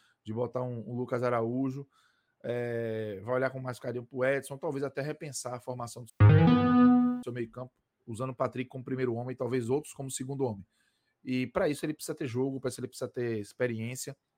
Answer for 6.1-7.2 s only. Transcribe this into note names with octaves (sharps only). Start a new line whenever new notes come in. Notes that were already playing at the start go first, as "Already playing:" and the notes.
G#2
D#3
E3
B3